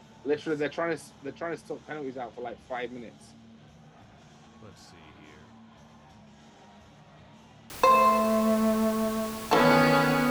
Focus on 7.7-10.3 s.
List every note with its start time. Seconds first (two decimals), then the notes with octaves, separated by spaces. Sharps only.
7.83 A3 C5
9.51 D#3 E3 B3 C#4 A4